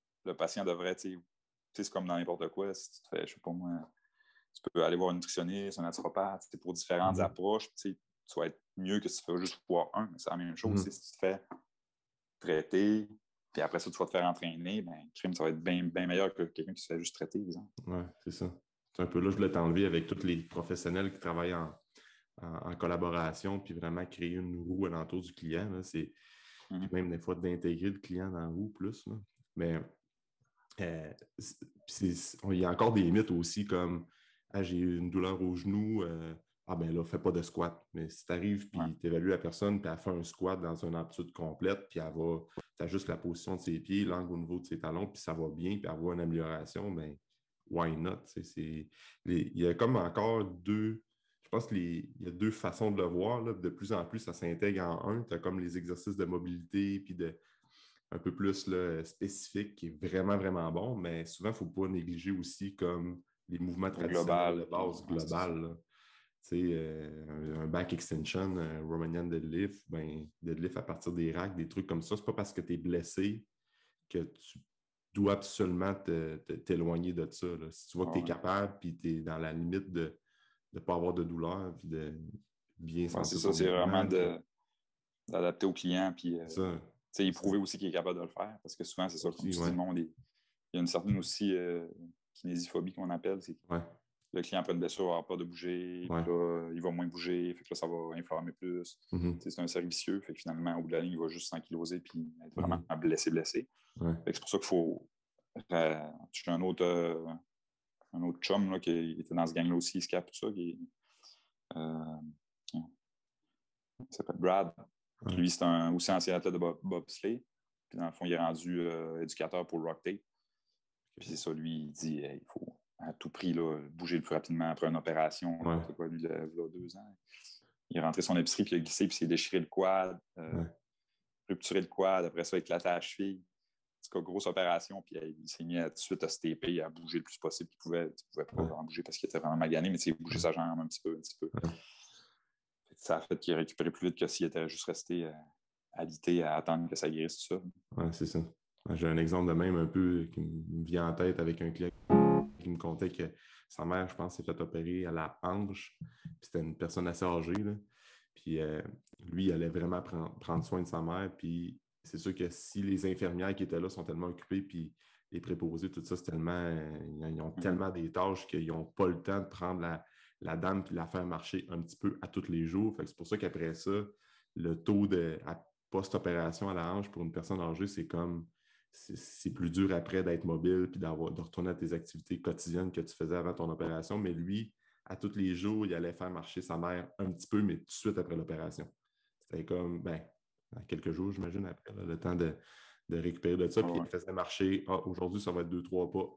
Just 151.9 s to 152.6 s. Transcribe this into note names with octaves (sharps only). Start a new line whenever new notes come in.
C#3 F3 G#3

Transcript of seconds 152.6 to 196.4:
qui me contait que sa mère, je pense, s'est fait opérer à la hanche. Puis C'était une personne assez âgée. là. Puis euh, lui, il allait vraiment prendre, prendre soin de sa mère. Puis c'est sûr que si les infirmières qui étaient là sont tellement occupées, puis les préposés, tout ça, c'est tellement. euh, ils ont tellement des tâches qu'ils n'ont pas le temps de prendre la, la dame puis la faire marcher un petit peu à tous les jours. C'est pour ça qu'après ça, le taux de. post-opération à la hanche pour une personne âgée, c'est comme c'est plus dur après d'être mobile puis de retourner à tes activités quotidiennes que tu faisais avant ton opération. Mais lui, à tous les jours, il allait faire marcher sa mère un petit peu, mais tout de suite après l'opération. C'était comme, ben, quelques jours, j'imagine, après, le temps de, récupérer de ça. puis il faisait marcher, ah, aujourd'hui, ça va être deux, trois pas.